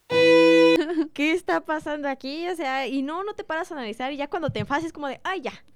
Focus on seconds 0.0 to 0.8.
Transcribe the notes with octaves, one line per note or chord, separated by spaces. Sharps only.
E3 B4